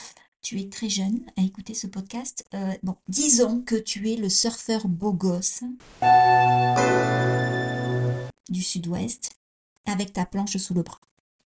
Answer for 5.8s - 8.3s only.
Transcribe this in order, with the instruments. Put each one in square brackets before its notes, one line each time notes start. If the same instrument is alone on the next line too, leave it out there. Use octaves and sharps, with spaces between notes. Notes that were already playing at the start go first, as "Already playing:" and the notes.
[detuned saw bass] B2 [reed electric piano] F#5 [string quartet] A5
[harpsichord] A1 B4 C6 [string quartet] A6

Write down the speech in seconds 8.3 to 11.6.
du sud-ouest avec ta planche sous le bras.